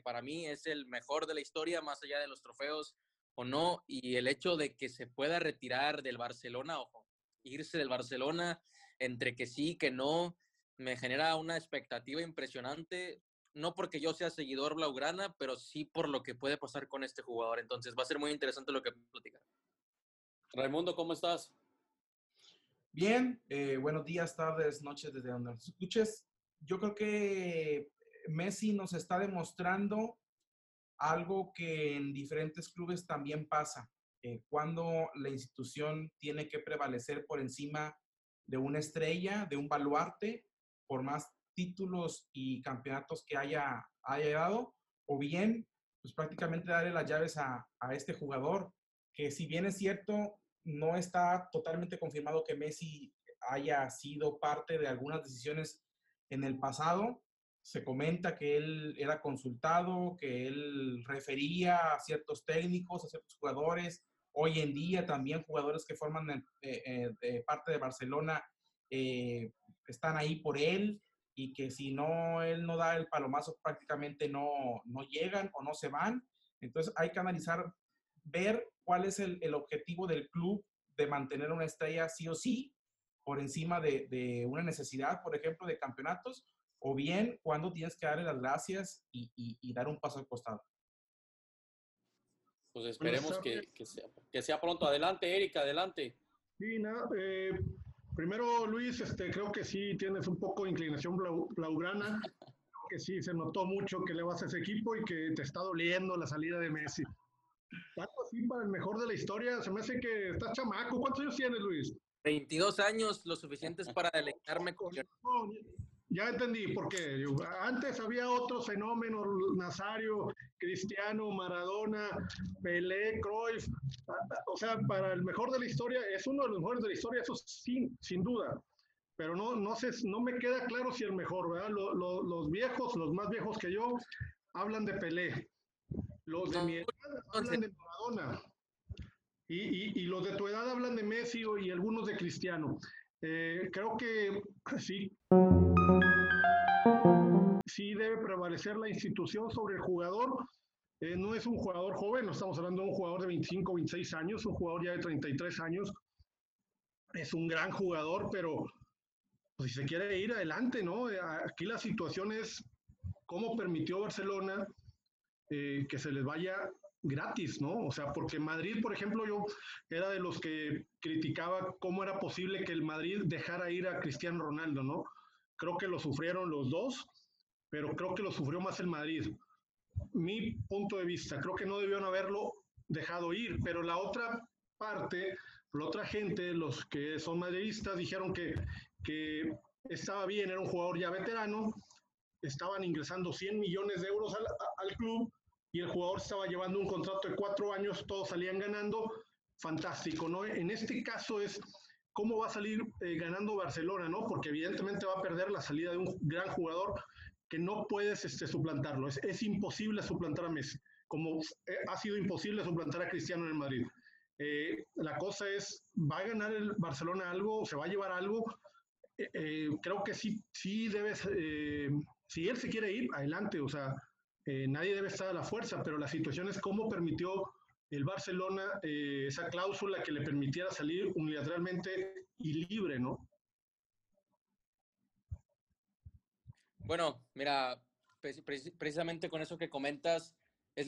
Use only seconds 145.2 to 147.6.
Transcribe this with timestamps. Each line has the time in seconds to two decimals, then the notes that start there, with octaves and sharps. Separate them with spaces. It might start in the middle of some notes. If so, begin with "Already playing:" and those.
145.32 F#3
145.51 F2
145.77 D#6
145.89 F#3
146.02 G#6
146.31 G6
146.44 F5
146.68 G5
146.86 A#3
147.05 F3
147.35 G3